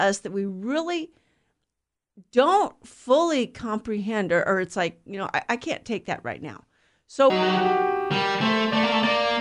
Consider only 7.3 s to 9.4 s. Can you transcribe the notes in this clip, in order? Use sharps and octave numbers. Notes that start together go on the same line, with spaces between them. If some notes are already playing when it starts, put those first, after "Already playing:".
Already playing: F#3 D#4 F#4
F#4
G4
F#4
G4
G3 A#4
A3 C5
A3 D5
A#3
A3
A#3 D5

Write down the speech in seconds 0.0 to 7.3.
us that we really don't fully comprehend, or, or it's like, you know, I, I can't take that right now. So